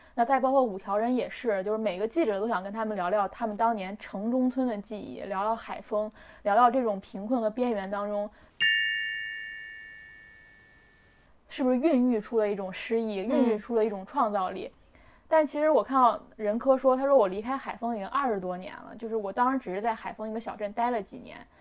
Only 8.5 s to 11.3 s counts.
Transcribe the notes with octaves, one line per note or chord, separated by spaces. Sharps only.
A6 A#6 C#7 F7